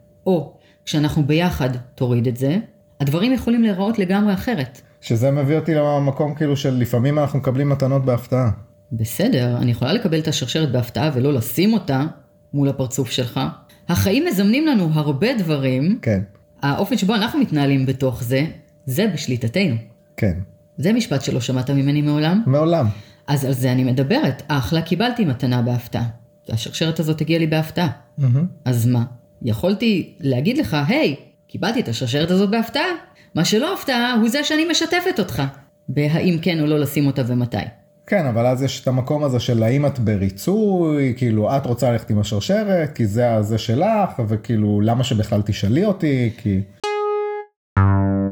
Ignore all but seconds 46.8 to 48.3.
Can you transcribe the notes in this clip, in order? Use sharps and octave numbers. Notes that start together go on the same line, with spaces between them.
G#4
G2